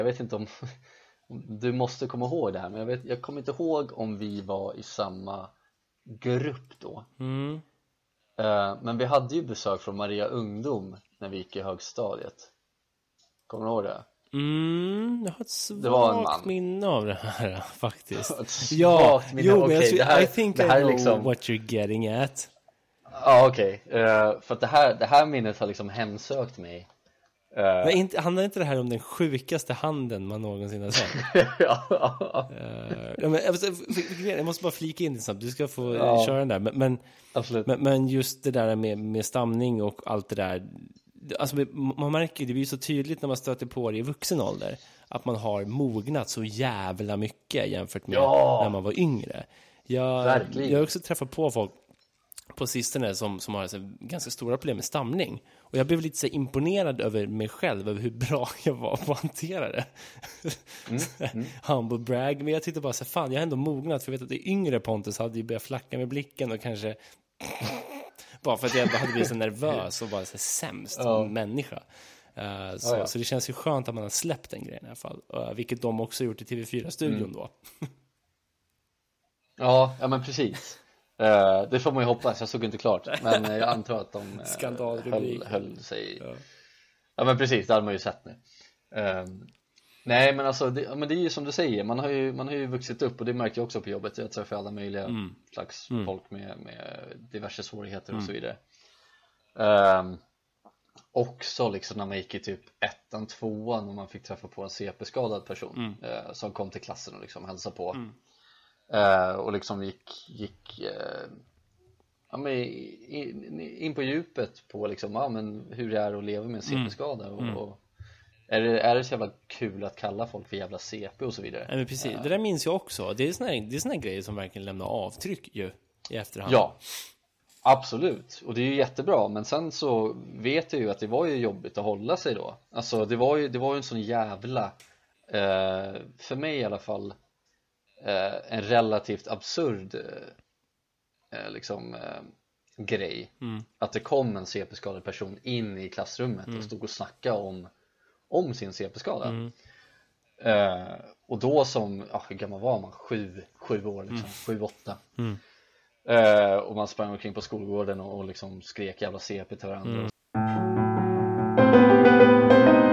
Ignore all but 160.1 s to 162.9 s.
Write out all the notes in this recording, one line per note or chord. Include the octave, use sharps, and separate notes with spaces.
A2
F#3
A2
F#3
A2
A2
A2 C4 C5
B3 B4
C4
G4
A2
B3 B4
A2 B3 B4
A2
C4 C5
A2
D#4 D#5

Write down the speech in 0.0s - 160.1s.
vet inte om du måste komma ihåg det här men jag, vet, jag kommer inte ihåg om vi var i samma grupp då Mm. Eh, men vi hade ju besök från Maria Ungdom när vi gick i högstadiet Kommer du ihåg det? Mm, jag har ett svagt minne av det här faktiskt. Ett ja, minne. jo, men tror, det här- I think det I här är know liksom- what you're getting at. Ja okej, Eh, för att det här, det här minnet har liksom hemsökt mig Men inte, handlar inte det här om den sjukaste handen man någonsin har sett? ja, Eh, ja, men, jag, måste, jag måste bara flika in det snabbt, du ska få eh, Ja. köra den där. Men, men, men, just det där med, med stamning och allt det där. Alltså, man märker ju, det blir så tydligt när man stöter på det i vuxen ålder. Att man har mognat så jävla mycket jämfört med Ja. när man var yngre. Jag, Verkligen. jag har också träffat på folk på sistone som, som har ganska stora problem med stamning. Och jag blev lite så imponerad över mig själv, över hur bra jag var på att hantera det. Mm, mm. Humble brag, men jag tyckte bara så här, fan jag har ändå mognat, för jag vet att det yngre Pontus hade ju börjat flacka med blicken och kanske bara för att jag hade blivit så nervös och bara så här, sämst oh. människa. Uh, så, oh, ja. så det känns ju skönt att man har släppt den grejen i alla fall. Uh, vilket de också gjort i TV4-studion mm. då. ja, ja men precis. Uh, det får man ju hoppas, jag såg inte klart. Men jag antar att de höll, höll, sig. Ja. ja. men precis, det hade man ju sett nu. nej men alltså, det, men det är ju som du säger, man har ju, man har ju vuxit upp och det märker jag också på jobbet. Jag träffar alla möjliga mm. slags mm. folk med, med diverse svårigheter och så mm. vidare. Um, också liksom när man gick i typ ettan, tvåan och man fick träffa på en CP-skadad person mm. eh, som kom till klassen och liksom hälsade på mm. Eh, och liksom gick, gick eh, ja, men in, in, på djupet på liksom, ja, men hur det är att leva med en CP-skada och, mm. och är det, är det så jävla kul att kalla folk för jävla CP och så vidare? Ja, men precis, det där minns jag också. Det är såna, här, det är såna här grejer som verkligen lämnar avtryck ju i efterhand. Ja, Absolut, och det är ju jättebra men sen så vet jag ju att det var ju jobbigt att hålla sig då Alltså det var ju, det var ju en sån jävla, eh, för mig i alla fall, eh, en relativt absurd eh, eh liksom eh, grej mm. Att det kom en CP-skadad person in i klassrummet mm. och stod och snackade om, om sin CP-skada mm. Eh, och då som, ja, hur gammal var man? Sju, sju år liksom, mm. sju, åtta. Uh, och man sprang omkring på skolgården och, och liksom skrek jävla CP till varandra mm. och